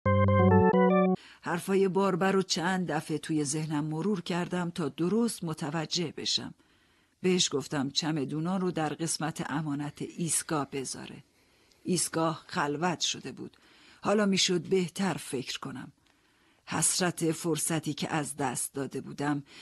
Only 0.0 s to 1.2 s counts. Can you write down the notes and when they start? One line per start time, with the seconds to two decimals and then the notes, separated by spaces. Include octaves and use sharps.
0.06 G2 C5
0.28 C5
0.39 F#3
0.51 A4
0.73 F#3 B4
0.90 D5